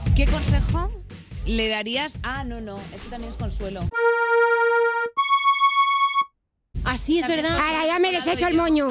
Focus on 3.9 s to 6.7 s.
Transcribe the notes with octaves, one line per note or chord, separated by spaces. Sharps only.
A#4
C#6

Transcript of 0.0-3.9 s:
¿Qué consejo le darías? Ah, no, no. Esto también es consuelo.